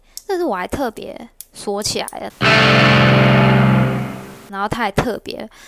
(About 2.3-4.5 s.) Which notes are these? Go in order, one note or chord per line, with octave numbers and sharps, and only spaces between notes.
C2 A3